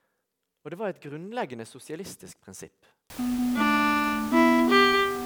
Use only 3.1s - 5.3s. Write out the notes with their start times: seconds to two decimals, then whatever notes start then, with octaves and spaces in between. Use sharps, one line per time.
3.18 B3
3.38 B3
3.57 A3 D4
4.32 B3 E4
4.70 G4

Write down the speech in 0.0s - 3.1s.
Og Det var et grunnleggende sosialistisk prinsipp